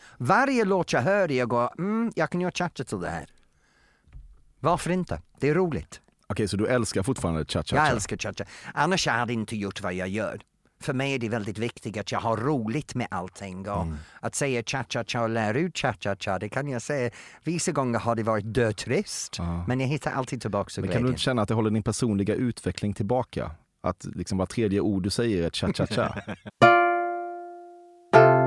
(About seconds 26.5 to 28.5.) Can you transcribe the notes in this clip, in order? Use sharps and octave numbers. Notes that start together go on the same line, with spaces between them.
F4 D5
C3 F4 A4